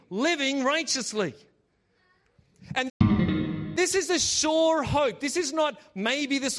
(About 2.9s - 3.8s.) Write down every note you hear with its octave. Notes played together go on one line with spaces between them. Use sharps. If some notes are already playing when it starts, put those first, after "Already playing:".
G#2
G3
F3
D#3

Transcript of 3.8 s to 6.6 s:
this is a sure hope. This is not maybe this